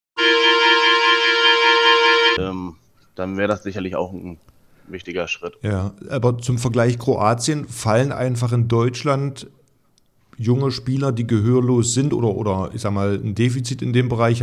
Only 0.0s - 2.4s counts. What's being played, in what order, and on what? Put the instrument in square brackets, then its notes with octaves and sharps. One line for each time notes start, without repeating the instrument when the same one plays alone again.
[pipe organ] E4 F4 A#4 A#5 C6